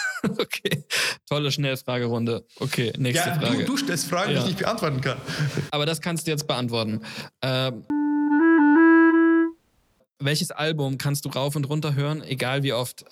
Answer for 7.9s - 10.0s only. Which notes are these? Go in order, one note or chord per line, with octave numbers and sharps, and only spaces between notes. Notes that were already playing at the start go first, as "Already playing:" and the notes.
Already playing: D4
D4
E4
D4
E4
E4